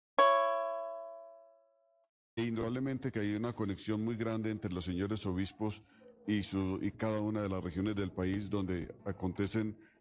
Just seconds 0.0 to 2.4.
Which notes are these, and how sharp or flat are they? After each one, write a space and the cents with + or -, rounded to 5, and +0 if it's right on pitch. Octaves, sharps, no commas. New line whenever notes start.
E4 +25 C#5 +0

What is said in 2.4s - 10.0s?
indudablemente que hay una conexión muy grande entre los señores obispos y, su, y cada una de las regiones del país donde acontecen